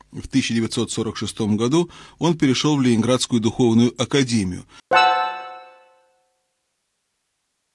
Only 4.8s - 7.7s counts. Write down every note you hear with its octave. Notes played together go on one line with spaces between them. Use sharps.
C5 F#5 A5 E6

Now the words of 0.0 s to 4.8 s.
В 1946 году он перешел в Ленинградскую духовную академию.